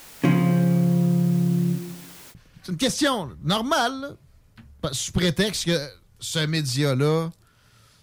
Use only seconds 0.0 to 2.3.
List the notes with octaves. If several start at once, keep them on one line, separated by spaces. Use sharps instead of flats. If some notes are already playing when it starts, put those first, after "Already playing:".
C#3 F3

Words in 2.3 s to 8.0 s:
une question normale, sous prétexte que ce média-là